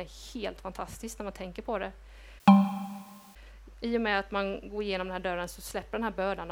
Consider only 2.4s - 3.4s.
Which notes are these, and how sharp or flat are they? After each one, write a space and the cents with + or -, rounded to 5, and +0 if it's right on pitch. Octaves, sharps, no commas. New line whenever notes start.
G3 +0 G5 +0 C6 +10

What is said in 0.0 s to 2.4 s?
är helt fantastiskt när man tänker på det